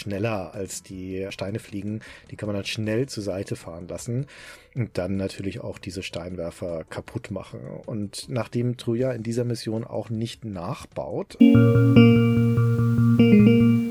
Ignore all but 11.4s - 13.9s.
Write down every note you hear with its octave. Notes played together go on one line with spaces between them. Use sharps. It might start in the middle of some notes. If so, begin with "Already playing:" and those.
Already playing: A#3 C#4
A#2
A#2
A#2 A#3
A#2
A#2
A#2
A#2
A#2
A#2 A#3
G#3
A#2
A#3
A#2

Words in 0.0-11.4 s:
schneller als die Steine fliegen. Die kann man dann schnell zur Seite fahren lassen und dann natürlich auch diese Steinwerfer kaputt machen. Und nachdem Troja in dieser Mission auch nicht nachbaut,